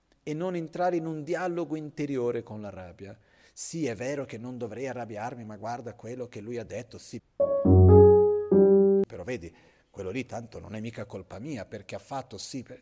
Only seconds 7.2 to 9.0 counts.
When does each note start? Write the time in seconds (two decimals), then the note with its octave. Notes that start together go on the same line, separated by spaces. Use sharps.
7.40 C#5
7.65 F#2
7.88 G#4
8.51 G3